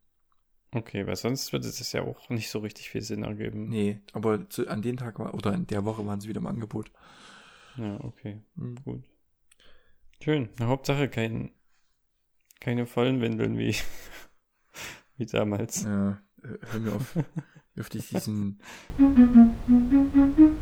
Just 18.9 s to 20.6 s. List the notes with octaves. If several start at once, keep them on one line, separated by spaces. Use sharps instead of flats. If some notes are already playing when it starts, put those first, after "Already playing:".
C#4
B3
A#3
B3
C#4
C#4
D#4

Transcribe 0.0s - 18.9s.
Okay, weil sonst würde es ja auch nicht so richtig viel Sinn ergeben. Nee, aber zu, an den Tag war, oder in der Woche waren sie wieder im Angebot. Ja, okay, mhm. gut. Schön. Na, Hauptsache kein, keine vollen Windeln wie, wie damals. Ja, äh, hör mir auf. dürfte ich diesen